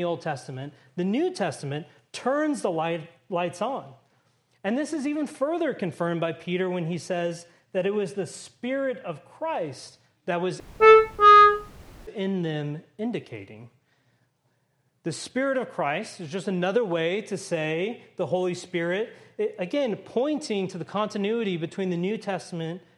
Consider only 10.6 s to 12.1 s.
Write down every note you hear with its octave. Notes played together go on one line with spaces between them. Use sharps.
A4
G#4